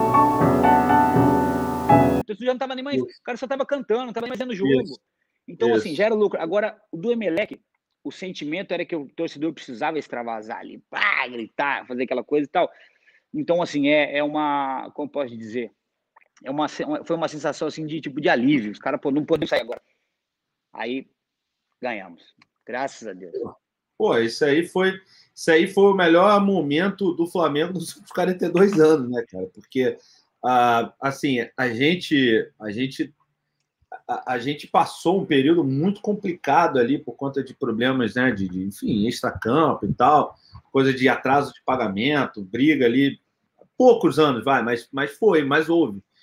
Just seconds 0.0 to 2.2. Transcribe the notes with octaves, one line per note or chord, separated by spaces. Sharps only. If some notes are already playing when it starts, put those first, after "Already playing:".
Already playing: B1 B2 F#3 A3 A5 C#6
A5 C#6
E2 C#3 F#3 B3
F#5 A5
F#5 A5
E2 C#3 F#3 B3
E1 E2 C#3 F#3 B3 E5 G#5